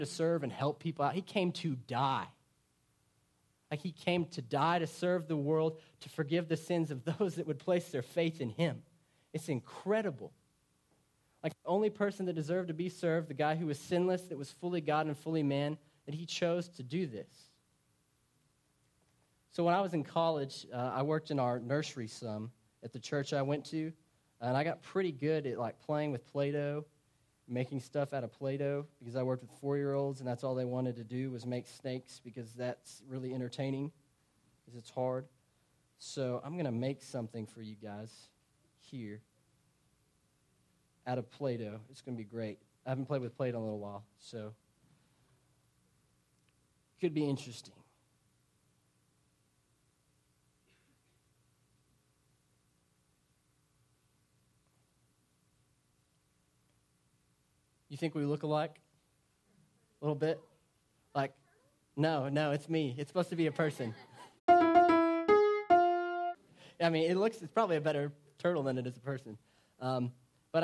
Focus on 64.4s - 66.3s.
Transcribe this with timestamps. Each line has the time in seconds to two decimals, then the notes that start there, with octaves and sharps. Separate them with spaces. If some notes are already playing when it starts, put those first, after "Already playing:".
64.48 F4
64.61 E4
64.75 F4
64.89 E4
65.28 G#4
65.70 F4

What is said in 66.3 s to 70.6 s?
I mean, it looks, it's probably a better turtle than it is a person. Um, but